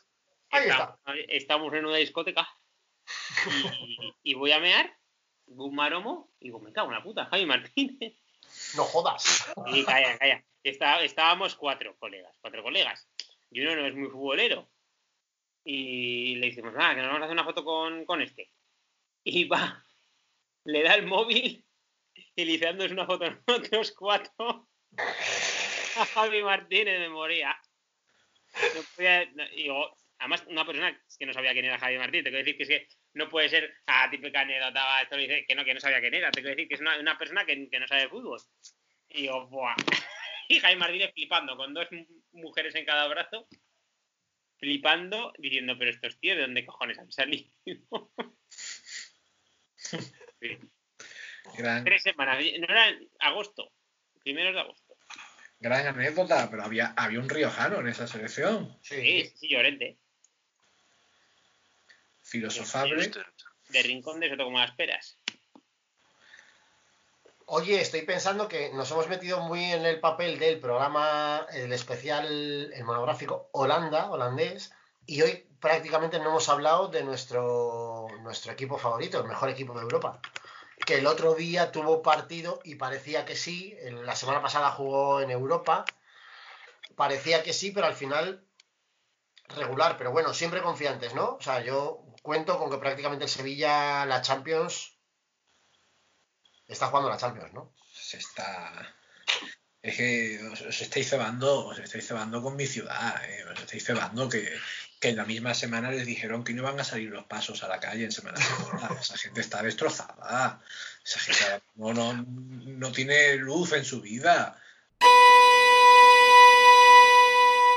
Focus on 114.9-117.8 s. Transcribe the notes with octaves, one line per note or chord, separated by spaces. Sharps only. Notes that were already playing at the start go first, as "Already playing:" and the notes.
B4 B5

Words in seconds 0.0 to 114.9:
cita. Ahí Estamos, estamos en una discoteca. Y, y voy a mear. Un maromo. Y digo, me cago en la puta, Javi Martínez. No jodas. Y calla, calla. Está- estábamos cuatro colegas, cuatro colegas. Y uno no es muy futbolero. Y le decimos, nada, que nos vamos a hacer una foto con, con este. Y va, le da el móvil y le dice, "Haznos una foto nosotros cuatro. A Javi Martínez me moría. No podía- además, una persona que no sabía quién era Javi Martínez, te quiero decir que es que no puede ser, ah, típica anécdota, esto dice, que no, que no sabía quién era, te quiero decir que es una, una persona que, que no sabe fútbol. Y digo, buah. Y Jaime Martínez flipando, con dos mu- mujeres en cada brazo, flipando, diciendo, pero estos tíos, ¿de dónde cojones han salido? Sí. Gran, Tres semanas, no era agosto, primeros de agosto. gran anécdota, pero había, había un riojano en esa selección. Sí, Sí. sí, sí, Llorente. Filosofable. De rincón de Soto como las peras. Oye, estoy pensando que nos hemos metido muy en el papel del programa, el especial, el monográfico Holanda, holandés, y hoy prácticamente no hemos hablado de nuestro, nuestro equipo favorito, el mejor equipo de Europa. Que el otro día tuvo partido y parecía que sí, la semana pasada jugó en Europa, parecía que sí, pero al final regular, pero bueno, siempre confiantes, ¿no? O sea, yo cuento con que prácticamente el Sevilla, la Champions, está jugando la Champions, ¿no? Se está. Es que os, os estáis cebando, os estáis cebando con mi ciudad, eh, os estáis cebando que, que en la misma semana les dijeron que no iban a salir los pasos a la calle en Semana Santa. Esa gente está destrozada. Esa gente mismo no, no tiene luz en su vida.